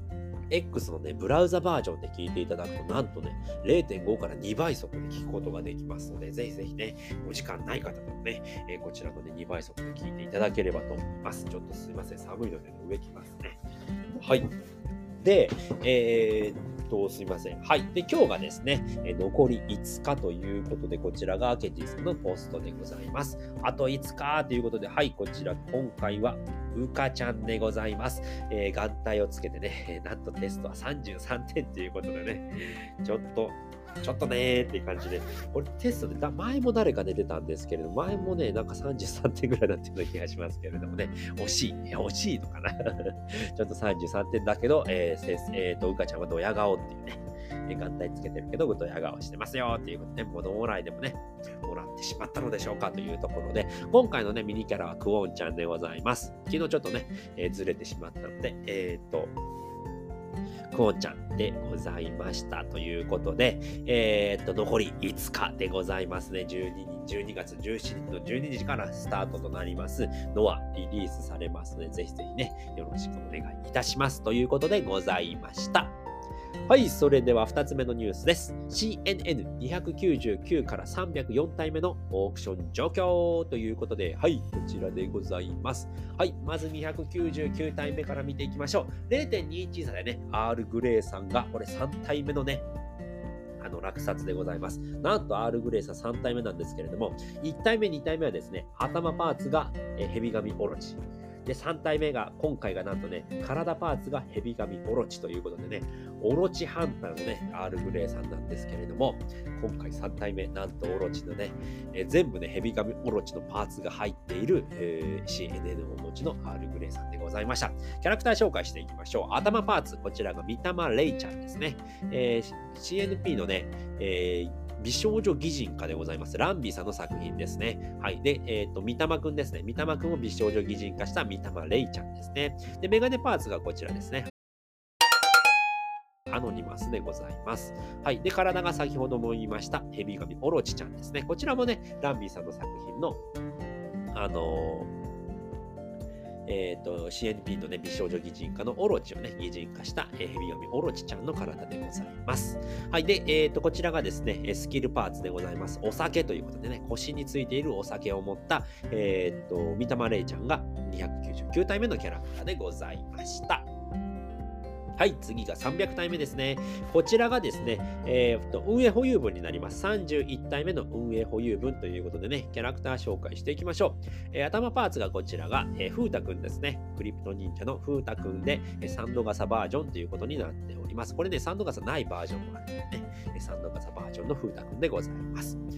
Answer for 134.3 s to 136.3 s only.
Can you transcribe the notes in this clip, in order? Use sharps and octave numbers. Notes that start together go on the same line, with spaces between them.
A#5
F6
G5
F6
G#5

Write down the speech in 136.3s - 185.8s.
アノニマスでございます。はい。で、体が先ほども言いました、ヘビガミオロチちゃんですね。こちらもね、ランビーさんの作品の、あのー えっ、ー、と、CNP のね、美少女擬人化のオロチをね、擬人化した、えー、ヘビ読みオロチちゃんの体でございます。はい。で、えっ、ー、と、こちらがですね、スキルパーツでございます。お酒ということでね、腰についているお酒を持った、えっ、と、三玉レイちゃんが299体目のキャラクターでございました。はい、次が300体目ですね。こちらがですね、えー、と運営保有分になります。31体目の運営保有分ということでね、キャラクター紹介していきましょう。えー、頭パーツがこちらが、えー、風太くんですね。クリプト忍者の風太くんで、サンドガサバージョンということになっております。きますこれね、サンド傘ないバージョンもあるのでね、サンド傘バージョンの風太くんでございます。